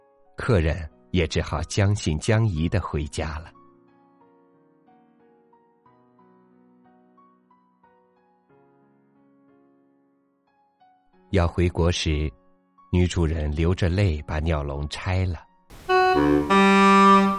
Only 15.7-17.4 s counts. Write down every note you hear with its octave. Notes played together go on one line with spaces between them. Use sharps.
F#4
D2
G3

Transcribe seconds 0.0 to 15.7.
客人也只好将信将疑的回家了。要回国时，女主人流着泪把鸟笼拆了。